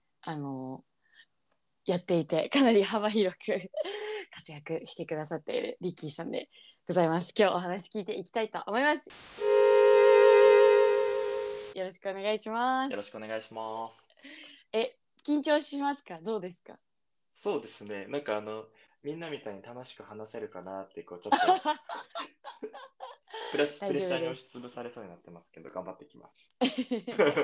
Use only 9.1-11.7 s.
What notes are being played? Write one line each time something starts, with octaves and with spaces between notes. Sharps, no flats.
G#4 A#4 C5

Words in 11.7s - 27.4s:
よろしくお願いしますよ。ろしくお願いします。え、緊張しますか？どうですか？そうですね。なんかあの、みんなみたいに楽しく話せるかなって、こう、ちょっとプレッシャーに押しつぶされそうになってますけど、頑張っていきます。